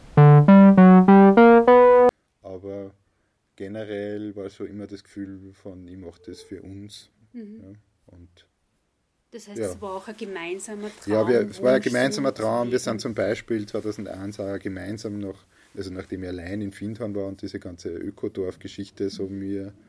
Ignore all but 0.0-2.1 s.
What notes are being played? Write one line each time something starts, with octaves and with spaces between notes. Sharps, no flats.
D3
G3
F#3
G3
A#3
B3